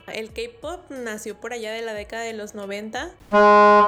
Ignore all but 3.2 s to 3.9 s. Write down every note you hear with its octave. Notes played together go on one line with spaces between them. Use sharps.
G#3